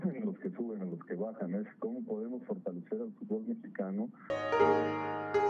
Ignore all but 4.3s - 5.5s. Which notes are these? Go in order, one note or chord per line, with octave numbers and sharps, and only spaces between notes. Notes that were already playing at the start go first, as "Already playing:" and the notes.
Already playing: G#2 D#3 C#5 D#5
A#4
G#2 D#3 A#3 G#4
G#4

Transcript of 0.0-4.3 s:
los que suben, en los que bajan, es cómo podemos fortalecer al fútbol mexicano,